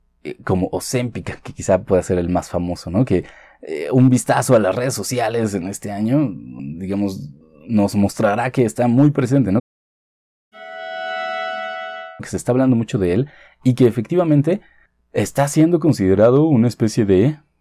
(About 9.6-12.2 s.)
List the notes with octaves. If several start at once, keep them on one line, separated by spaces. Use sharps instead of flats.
E5 F#5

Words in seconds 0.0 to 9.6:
eh, como Ozempic, que quizá pueda ser el más famoso, ¿no? Que eh, un vistazo a las redes sociales en este año, digamos, nos mostrará que está muy presente, ¿no?